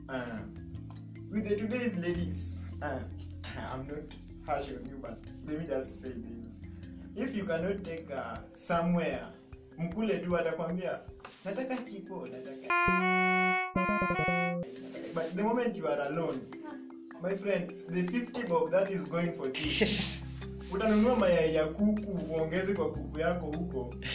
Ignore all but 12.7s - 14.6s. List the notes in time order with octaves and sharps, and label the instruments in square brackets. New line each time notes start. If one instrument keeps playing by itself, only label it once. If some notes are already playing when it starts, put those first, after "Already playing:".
Already playing: [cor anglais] F4
[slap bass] F#3
[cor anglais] F#4
[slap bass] F#3 [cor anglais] F4
[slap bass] G#3
F#3
F3
[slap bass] D#3 [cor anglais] F#4
[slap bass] F3